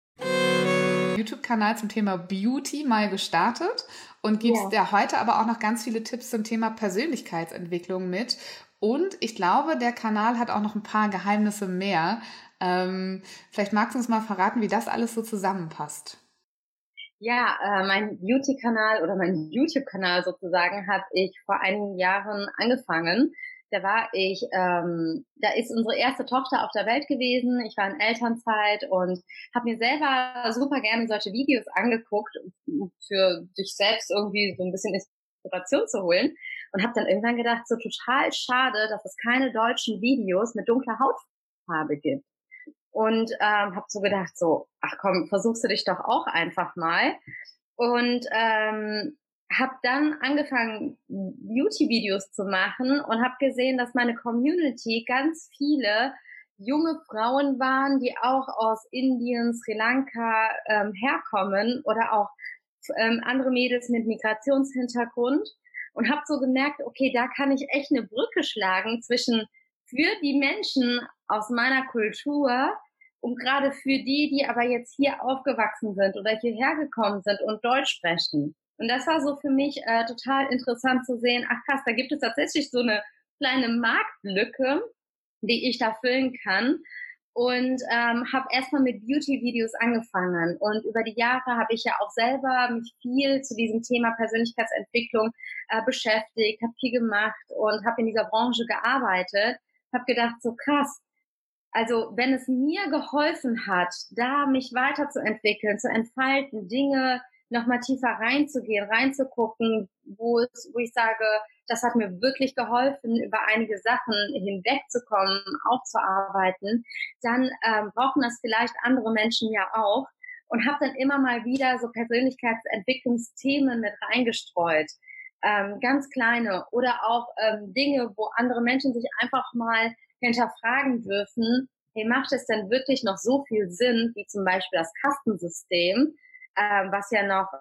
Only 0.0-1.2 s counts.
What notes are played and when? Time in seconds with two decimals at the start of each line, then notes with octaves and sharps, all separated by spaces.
0.22 D3 F#3 B3 C5
0.66 C#5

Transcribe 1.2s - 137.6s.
YouTube-Kanal zum Thema Beauty mal gestartet und gibst ja. ja heute aber auch noch ganz viele Tipps zum Thema Persönlichkeitsentwicklung mit. Und ich glaube, der Kanal hat auch noch ein paar Geheimnisse mehr. Ähm, vielleicht magst du uns mal verraten, wie das alles so zusammenpasst. Ja, äh, mein Beauty-Kanal oder mein YouTube-Kanal sozusagen habe ich vor einigen Jahren angefangen. Da war ich, ähm, da ist unsere erste Tochter auf der Welt gewesen. Ich war in Elternzeit und habe mir selber super gerne solche Videos angeguckt, für sich selbst irgendwie so ein bisschen Inspiration zu holen. Und habe dann irgendwann gedacht, so total schade, dass es keine deutschen Videos mit dunkler Hautfarbe gibt und ähm, habe so gedacht, so, ach komm, versuchst du dich doch auch einfach mal. Und ähm, habe dann angefangen, Beauty-Videos zu machen und habe gesehen, dass meine Community ganz viele junge Frauen waren, die auch aus Indien, Sri Lanka ähm, herkommen oder auch ähm, andere Mädels mit Migrationshintergrund und habe so gemerkt, okay, da kann ich echt eine Brücke schlagen zwischen für die Menschen aus meiner Kultur und gerade für die, die aber jetzt hier aufgewachsen sind oder hierher gekommen sind und Deutsch sprechen. Und das war so für mich äh, total interessant zu sehen, ach krass, da gibt es tatsächlich so eine kleine Marktlücke, die ich da füllen kann. Und ähm, habe erstmal mit Beauty-Videos angefangen. Und über die Jahre habe ich ja auch selber mich viel zu diesem Thema Persönlichkeitsentwicklung äh, beschäftigt, habe viel gemacht und habe in dieser Branche gearbeitet habe gedacht, so krass. Also wenn es mir geholfen hat, da mich weiterzuentwickeln, zu entfalten, Dinge nochmal tiefer reinzugehen, reinzugucken, wo es, wo ich sage, das hat mir wirklich geholfen, über einige Sachen hinwegzukommen, aufzuarbeiten, dann ähm, brauchen das vielleicht andere Menschen ja auch und habe dann immer mal wieder so Persönlichkeitsentwicklungsthemen mit reingestreut. Ähm, ganz kleine oder auch ähm, Dinge, wo andere Menschen sich einfach mal hinterfragen dürfen, hey, macht es denn wirklich noch so viel Sinn, wie zum Beispiel das Kastensystem, äh, was ja noch